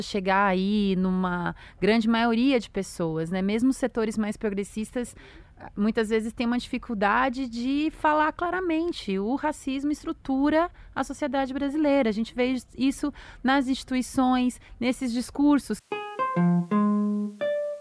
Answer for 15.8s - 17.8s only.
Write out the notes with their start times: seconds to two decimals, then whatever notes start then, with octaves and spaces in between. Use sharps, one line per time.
15.92 G#4
16.19 C5
16.36 F3
16.71 G#3
17.41 D5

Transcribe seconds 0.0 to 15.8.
chegar aí numa grande maioria de pessoas, né? Mesmo setores mais progressistas muitas vezes tem uma dificuldade de falar claramente. O racismo estrutura a sociedade brasileira. A gente vê isso nas instituições, nesses discursos